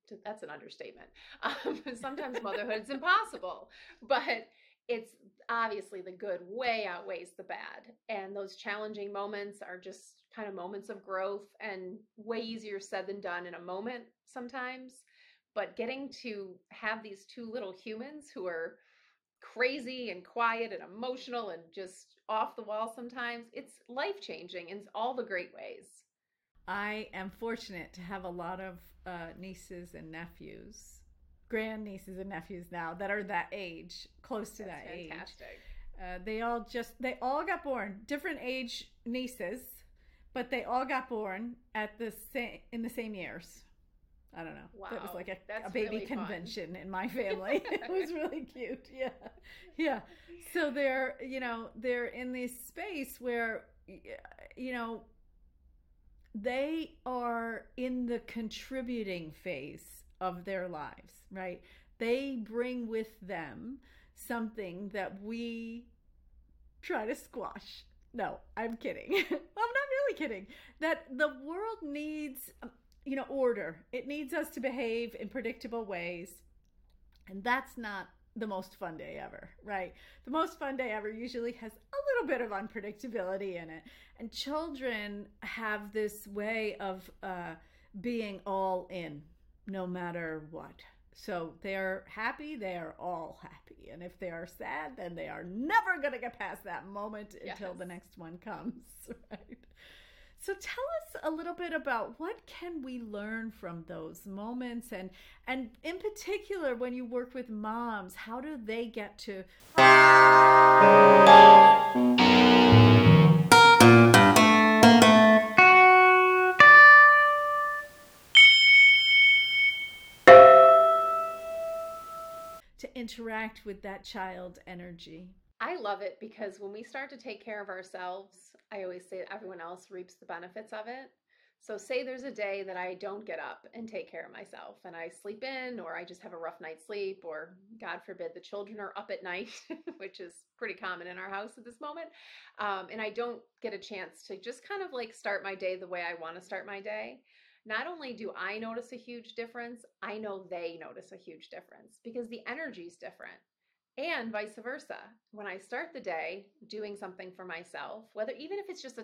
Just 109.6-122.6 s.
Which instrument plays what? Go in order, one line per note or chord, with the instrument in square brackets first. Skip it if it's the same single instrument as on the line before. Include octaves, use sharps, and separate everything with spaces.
[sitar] C3 [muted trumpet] D#4
[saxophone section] C#3 G3 G#3
[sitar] A#3 [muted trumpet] G#5 [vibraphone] A5
[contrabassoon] B2
[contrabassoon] B1 [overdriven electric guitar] F#4 A#4
[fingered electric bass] A2
D#3 F3
[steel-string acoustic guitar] A#4
A#2
G2
A3
A#3
A3
[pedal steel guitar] F#4
D5
[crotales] C#7 G7
[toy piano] G4 F5 [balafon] C5 [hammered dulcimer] E5